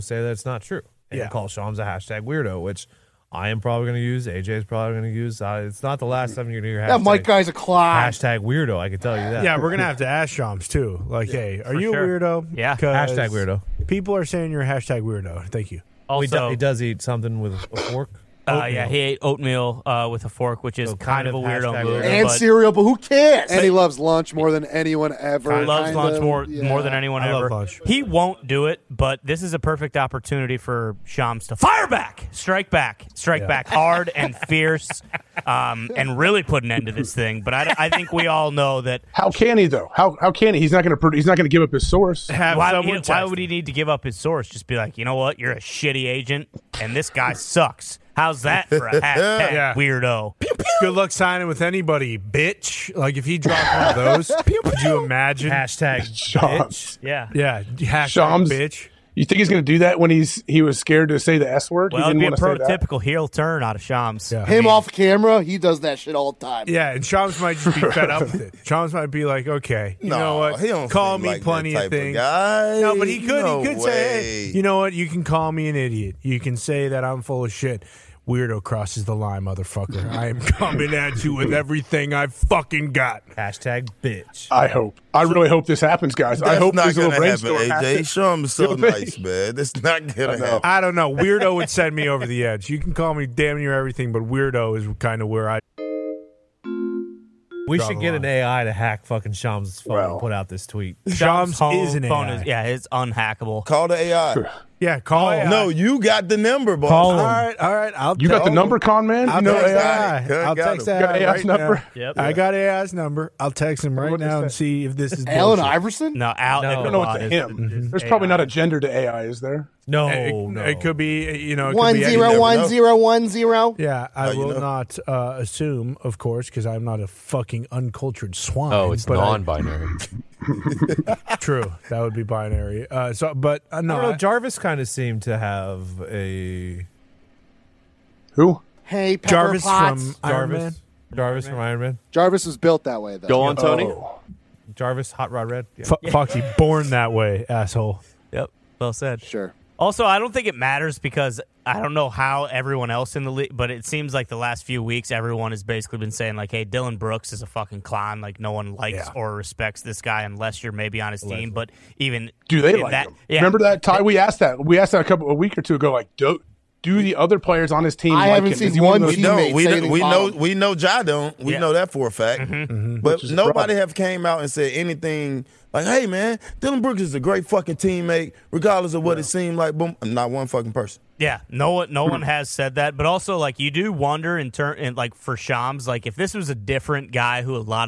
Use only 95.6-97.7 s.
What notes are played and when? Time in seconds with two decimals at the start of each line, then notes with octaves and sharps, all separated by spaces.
95.78 D#4 A4 C5 D#5
96.64 A3 C4 F4
97.51 F4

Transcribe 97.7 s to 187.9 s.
We draw should the get line. an AI to hack fucking Shams' phone and put out this tweet. Shams home is an phone AI. is- yeah, it's unhackable. Call the AI. Yeah, call oh, AI. No, you got the number, boss. Call All him. right, all right. I'll You got the number, con man? I'll You know text AI? AI. I'll got text him. AI. Got AI's right number? Now. Yep. I got AI's number. I'll text him right What'd now and see if this is Allen bullshit. Iverson? No, Al. No. I don't know it's a him. There's probably not a gender to AI, is there? No, it, no. it could be, you know, it could One be zero one know. zero one zero. Yeah, I How you will know? not uh, assume, of course, because I'm not a fucking uncultured swine. Oh, it's but non-binary. true, that would be binary. Uh, so, but uh, I no, don't know. Jarvis kind of seemed to have a Who? Hey, Pepper Jarvis Potts. from Iron Man. Jarvis. Jarvis from Iron Man. Jarvis was built that way, though. Go on, Tony. Oh. Jarvis, Hot Rod Red. Yeah. F- Foxy, born that way, asshole. Yep. Well said. Sure. Also, I don't think it matters because I don't know how everyone else in the league, but it seems like the last few weeks, everyone has basically been saying like, "Hey, Dillon Brooks is a fucking clown. Like, no one likes Yeah. or respects this guy unless you're maybe on his team." But even Do they like that? him? Yeah, Remember that, Ty? We asked that. We asked that a couple a week or two ago. Like, do do the other players on his team? I like haven't him? seen Is one of those- We teammate don't. We, say know, we know. him. We know. Ja don't. We Yeah. know that for a fact. Mm-hmm. But Which is nobody have came out and said anything like, "Hey, man, Dillon Brooks is a great fucking teammate, regardless of what it seemed like." Boom. Not one fucking person. Yeah, no one, no one has said that, but also like you do wonder in turn, in, like for Shams, like if this was a different guy who a lot